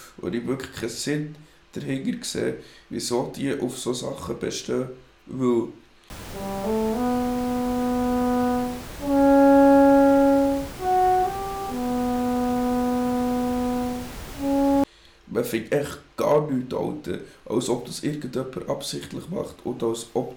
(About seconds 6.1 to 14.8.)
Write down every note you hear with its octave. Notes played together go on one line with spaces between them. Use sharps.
G3
A3
B3
C#4
F#4
G4
B3
C#4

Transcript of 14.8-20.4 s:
man findet echt gar nichts, Alter, als ob das irgendjemand absichtlich macht und als ob